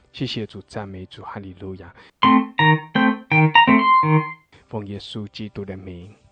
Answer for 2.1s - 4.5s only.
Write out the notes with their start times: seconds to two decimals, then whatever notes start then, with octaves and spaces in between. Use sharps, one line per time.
2.23 A3 C4 C6
2.59 D#3 A#5
2.95 A3 C4 G5
3.32 D#3 G5
3.55 A#5
3.67 A3 C4
3.79 C6
4.03 D#3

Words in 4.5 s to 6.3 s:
奉耶稣基督的名，